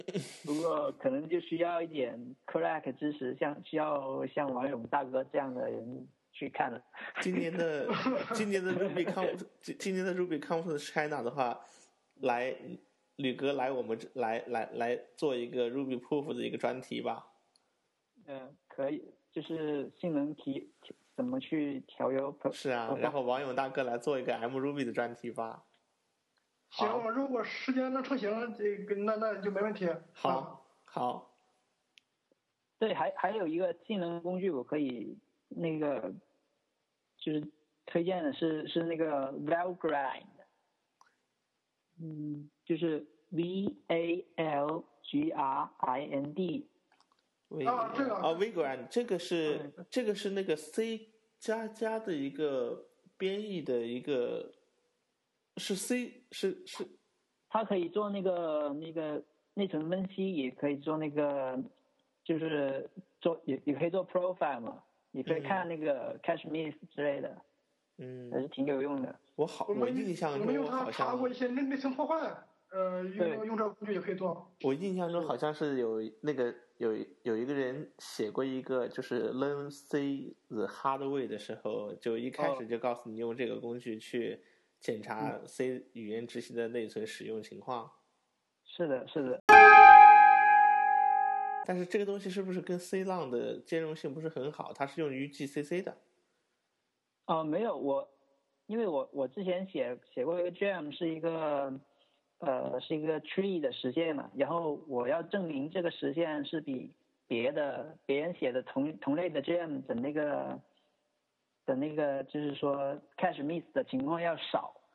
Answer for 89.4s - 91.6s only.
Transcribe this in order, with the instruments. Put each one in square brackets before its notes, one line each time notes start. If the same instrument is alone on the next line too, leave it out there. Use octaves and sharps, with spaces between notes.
[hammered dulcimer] G#4 G5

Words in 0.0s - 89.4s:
不过可能就需要一点 crack 知识，像需要像王勇大哥这样的人 去看了。今年的 今年的 Ruby Conf 今今年的 Ruby Conference China 的话，来 吕哥来我们这来来来做一个 Ruby Proof 的一个专题吧。嗯，可以，就是性能提怎么去调优。是啊，然后王勇大哥来做一个 M Ruby 的专题吧。行，如果时间能成型，这个那那就没问题。好，好。对，还还有一个技能工具，我可以那个就是 推荐的是是那个 Valgrind，嗯，就是 V A L G R I N D。啊，这个啊，Valgrind 这个是这个是那个 C 加加的一个编译的一个。是 C 是是，它可以做那个那个内存分析，也可以做那个，就是 做也也可以做 profile 嘛，也可以看那个 cache miss 之类的，嗯，还是挺有用的。我好，我印象中我们用它查过一些内内存破坏，呃，用用这个工具也可以做。我印象中好像是有那个有有一个人写过一个，就是 learn C the hard way 的时候，就一开始就告诉你用这个工具去。检查 C 语言执行的内存使用情况，是的，是的。